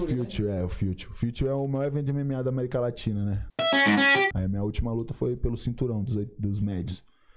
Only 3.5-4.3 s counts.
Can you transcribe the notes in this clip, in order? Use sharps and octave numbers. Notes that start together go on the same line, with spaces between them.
E5
C#4
G#2
C#4
G4